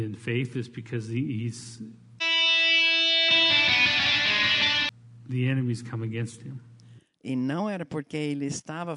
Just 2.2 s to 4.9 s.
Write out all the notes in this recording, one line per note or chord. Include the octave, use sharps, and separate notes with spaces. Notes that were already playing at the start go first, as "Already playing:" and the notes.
Already playing: E4
E4
D4
B3
D4
C#4
D4
G#3
D4
D4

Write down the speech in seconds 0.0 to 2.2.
in faith, it's because he, he's